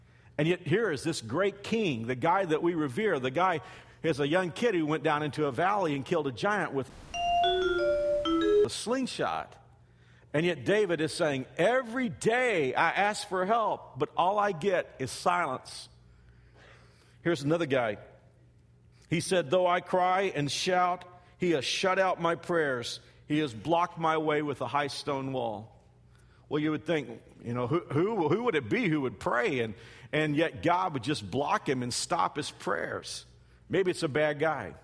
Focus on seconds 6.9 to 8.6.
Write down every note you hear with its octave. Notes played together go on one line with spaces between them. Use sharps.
F5
F#4
F4
D5
E4
G#4